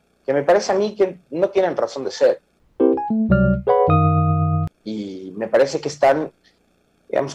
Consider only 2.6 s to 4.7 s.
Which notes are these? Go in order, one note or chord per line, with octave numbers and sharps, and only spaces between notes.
C4 E4 G4 A#4 C5
G#5
A3
C#2 C3 F#3 G3 D5 F6
G#4 B4 C#5 F#5 B5
F#2 D#3 F5 D#6